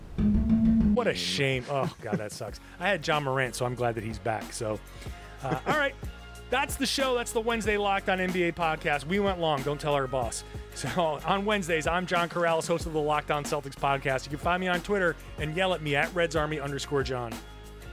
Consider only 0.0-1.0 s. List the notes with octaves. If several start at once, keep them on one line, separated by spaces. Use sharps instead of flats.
G#3
A3
A3
A3
G#3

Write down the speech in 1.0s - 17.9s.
What a shame. Oh, God, that sucks. I had Ja Morant, so I'm glad that he's back. So, uh, all right. That's the show. That's the Wednesday Locked on NBA podcast. We went long. Don't tell our boss. So on Wednesdays, I'm John Karalis, host of the Locked On Celtics podcast. You can find me on Twitter and yell at me at Reds Army underscore John.